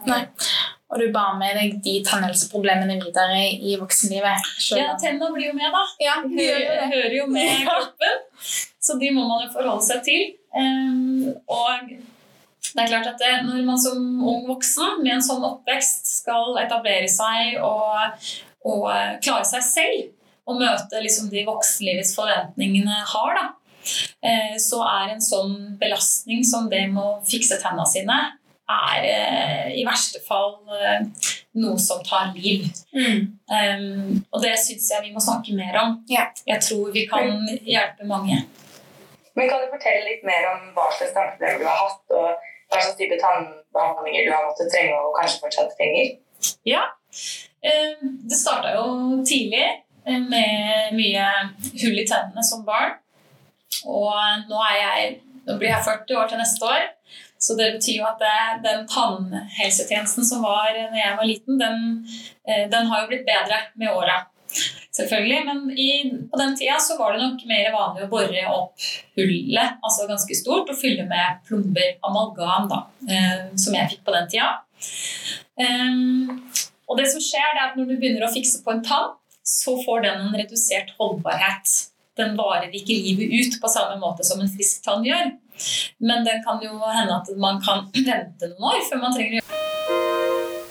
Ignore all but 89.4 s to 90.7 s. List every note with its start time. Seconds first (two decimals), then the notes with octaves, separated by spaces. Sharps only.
89.50 D#5
89.87 F4 A#4 C5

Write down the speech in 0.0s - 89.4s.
Nei. Og du bar med deg de tannhelseproblemene videre i voksenlivet? Selv. Ja, tennene blir jo med, da. Ja, de hører, hører, jo med kroppen. Så de må man jo forholde seg til. Um, og det er klart at det, når man som ung voksen med en sånn oppvekst skal etablere seg og, og klare seg selv, og møte liksom de voksenlivets forventningene har, da, eh, så er en sånn belastning som det med å fikse tennene sine er eh, i verste fall eh, noe som tar liv. Mm. Um, og det syns jeg vi må snakke mer om. Ja. Jeg tror vi kan hjelpe mange. Men Kan du fortelle litt mer om hva slags tanker du har hatt, og hva slags type tannbehandlinger du har måttet trenge og kanskje fortsatt trenger? Ja, um, det starta jo tidlig eh, med mye hull i tennene som barn. Og nå, jeg, nå blir jeg 40 år til neste år. Så det betyr jo at det, den tannhelsetjenesten som var da jeg var liten, den, eh, den, har jo blitt bedre med åra. Selvfølgelig, men i, på den tida så var det nok mer vanlig å bore opp hullet, altså ganske stort, og fylle med plomber, amalgam, da, eh, som jeg fikk på den tida. Um, og det som skjer, det er at når du begynner å fikse på en tann, så får den en redusert holdbarhet. Den varer ikke livet ut på samme måte som en frisk tann gjør. Men det kan jo hende at man kan vente noen år før man trenger å